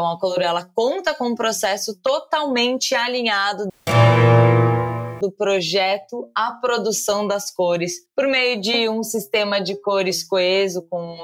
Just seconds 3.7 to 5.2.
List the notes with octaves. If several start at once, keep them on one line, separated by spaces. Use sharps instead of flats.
E2 A#2 E3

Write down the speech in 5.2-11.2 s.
do projeto à produção das cores, por meio de um sistema de cores coeso com